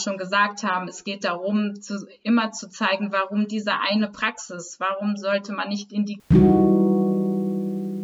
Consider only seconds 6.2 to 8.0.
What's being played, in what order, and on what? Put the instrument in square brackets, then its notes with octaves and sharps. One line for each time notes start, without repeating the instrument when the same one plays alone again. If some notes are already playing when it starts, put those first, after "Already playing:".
[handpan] E3 G3 D#4 F#4